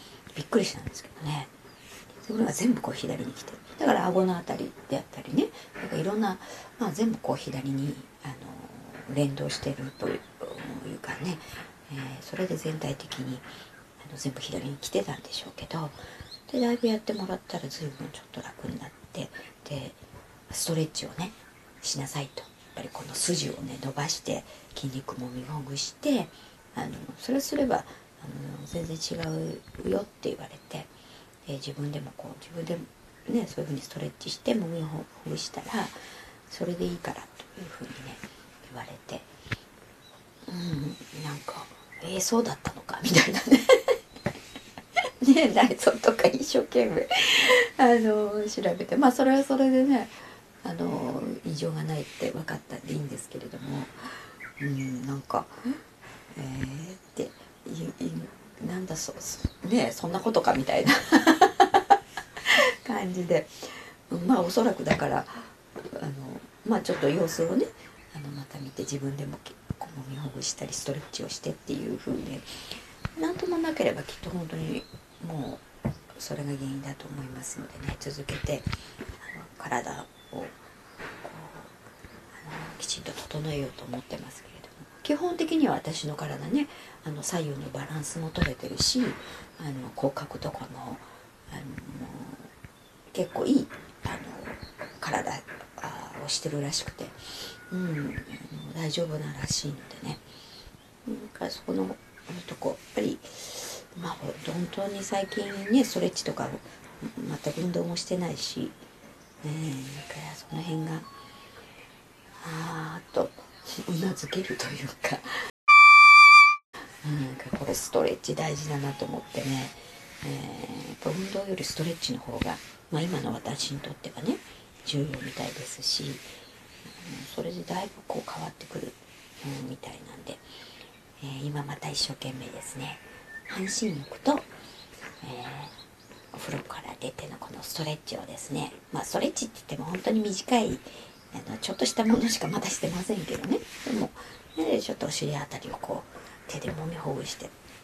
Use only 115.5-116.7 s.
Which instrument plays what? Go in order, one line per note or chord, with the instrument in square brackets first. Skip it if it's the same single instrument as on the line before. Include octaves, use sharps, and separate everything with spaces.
[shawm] D6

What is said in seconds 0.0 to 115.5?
びっくりしたんですけどね。それが全部こう左に来て。だから顎の辺りであったりね。なんかいろんな、まあ、全部こう左にあの連動してるというかね、えー、それで全体的にあの全部左に来てたんでしょうけど。でだいぶやってもらったら随分ちょっと楽になって。でストレッチをねしなさいと。ぱりこの筋をね伸ばして筋肉もみほぐしてあのそれすればあの全然違うよって言われて。え、自分でもこう自分でもねそういうふうにストレッチしてもみほぐしたらそれでいいからというふうにね言われてうんなんかえー、そうだったのかみたいなねね内臓とか一生懸命あの調べてまあそれはそれでねあの常がないって分かったんでいいんですけれども。うんなんかえー、ってなんだそねそんなことかみたいな。感じで。まあおそらくだからあのまあちょっと様子をねあのまた見て自分でもこもみほぐしたりストレッチをしてっていう風で何ともなければきっと本当にもうそれが原因だと思いますのでね続けて体きちんと整えようと思ってますけれども。基本的には私の体ねあの左右のバランスも取れてるしあの口角とかもあの結構いいあの体をしてるらしくて、うん、大丈夫ならしいのでね。かそこのとこやっぱりまあ本当に最近ねストレッチとか全く運動もしてないし、え、だからその辺があーっとうなずけるというか、